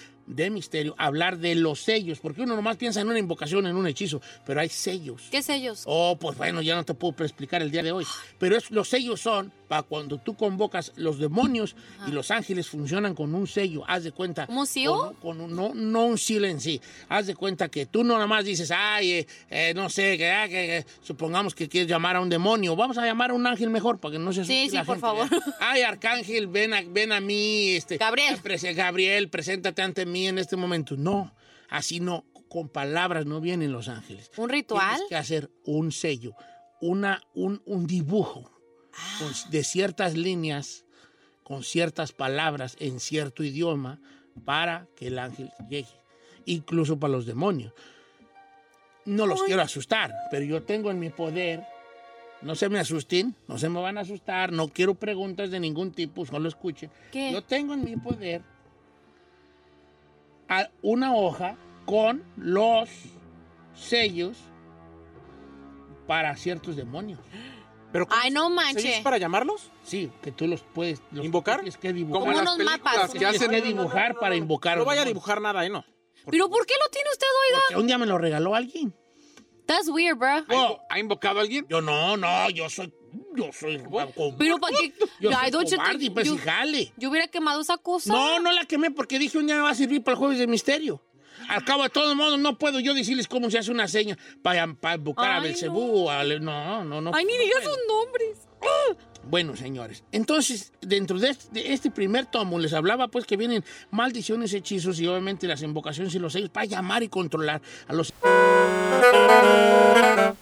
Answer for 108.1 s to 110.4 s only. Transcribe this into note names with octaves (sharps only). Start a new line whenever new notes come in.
F#3 G#3 B4
C4
B3
G#3 A#3 B4
A3 B3
G#3 A#3
B4
A#3
A3 B3
G3 A3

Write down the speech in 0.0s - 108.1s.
de misterio, a hablar de los sellos, porque uno nomás piensa en una invocación, en un hechizo, pero hay sellos. ¿Qué sellos? Oh, pues bueno, ya no te puedo explicar el día de hoy. Pero es- los sellos son para cuando tú convocas los demonios y los ángeles funcionan con un sello. Haz de cuenta. ¿Como un? Con, con un- no, no un seal en sí. Haz de cuenta que tú no nada más dices, ay, eh, eh, no sé, que, ah, que- supongamos que quieres llamar a un demonio. Vamos a llamar a un ángel mejor para que no se Sí, sí, la por gente, favor. ¿verdad? Ay, arcángel, ven a, ven a mí. Este, Gabriel. Gabriel, preséntate ante mí en este momento. No, así no. Con palabras no vienen los ángeles. ¿Un ritual? Tienes que hacer un sello, una, un, un dibujo con- de ciertas líneas, con ciertas palabras en cierto idioma, para que el ángel llegue. Incluso para los demonios. No los quiero asustar, pero yo tengo en mi poder. No se me asusten, no se me van a asustar, no quiero preguntas de ningún tipo, solo escuchen. ¿Qué? Yo tengo en mi poder una hoja con los sellos para ciertos demonios. ¿Pero Ay, no manche. ¿Sellos para llamarlos? Sí, que tú los puedes... los ¿Invocar? Tienes que dibujar. Como unos mapas. Tienes que dibujar para invocar. No vaya a dibujar nada, ¿eh? No. ¿Pero por qué lo tiene usted, oiga? Porque un día me lo regaló alguien. That's weird, bro. Oh, ¿Ha invocado a alguien? yo no, no, yo soy... Yo soy... ¿Pero para qué? Yo Ay, soy cobarde, pues, yo-. Yo hubiera quemado esa cosa. No, no la quemé porque dije un día me va a servir para el jueves de misterio. Al cabo de todo modo, no puedo yo decirles cómo se hace una seña para, para invocar a Ay, Belcebú. a No, no, no. Ay, ni digas sus nombres. Bueno, señores, entonces, dentro de este, de este primer tomo les hablaba pues que vienen maldiciones, hechizos y obviamente las invocaciones y los sellos para llamar y controlar a los